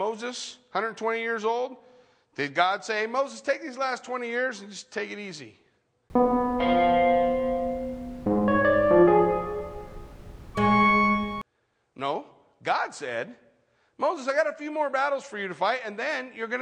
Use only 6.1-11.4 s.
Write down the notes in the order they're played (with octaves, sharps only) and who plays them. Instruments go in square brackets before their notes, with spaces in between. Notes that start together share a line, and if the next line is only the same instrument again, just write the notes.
[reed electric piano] B3
[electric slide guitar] C5 F5
[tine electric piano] G#2
C#5
D5
F3
G#4
[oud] G#3 [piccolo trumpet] C#6